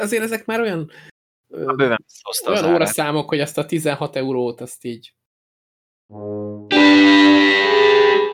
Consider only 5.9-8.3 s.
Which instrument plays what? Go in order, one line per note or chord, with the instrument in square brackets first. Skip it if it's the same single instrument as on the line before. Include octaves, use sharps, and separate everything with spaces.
[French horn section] G#2
[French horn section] D4 [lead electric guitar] G4 B4
[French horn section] G#4